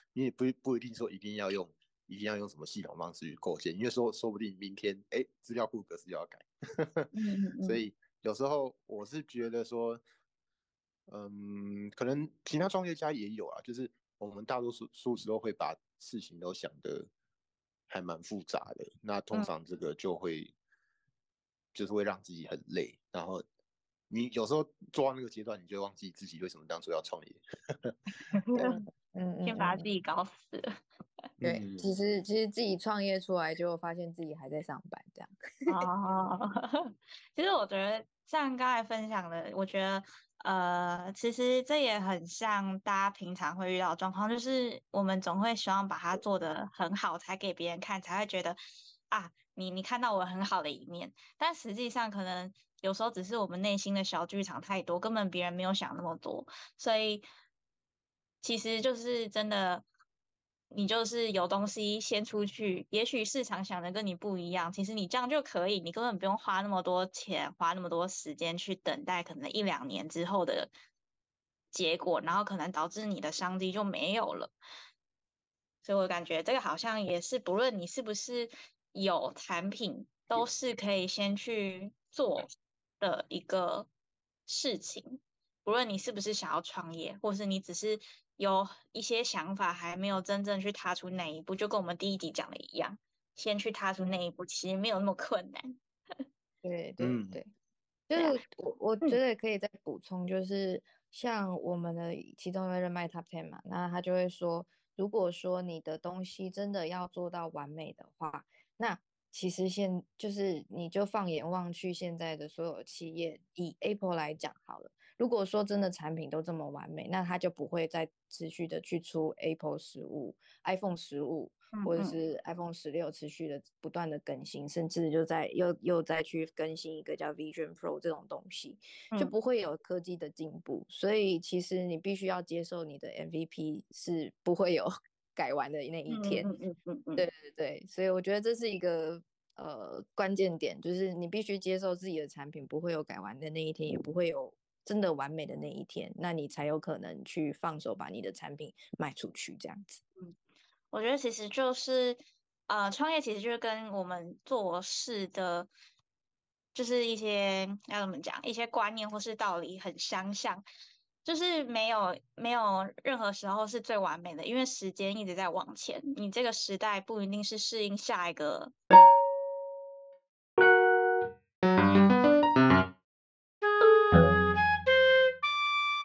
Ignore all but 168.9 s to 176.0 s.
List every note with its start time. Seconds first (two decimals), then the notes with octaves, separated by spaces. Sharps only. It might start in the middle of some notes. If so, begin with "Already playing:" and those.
168.91 C#5 A#5
170.58 F#4 A#4 F#5 F#6
171.63 F#3
171.77 G2
171.95 G3
172.10 B3
172.24 D4
172.43 A#5
172.56 C3
172.70 F#2
173.62 G#4
173.81 A4
174.12 F2 E3 F#3
174.55 G#5
174.86 C5
175.43 D6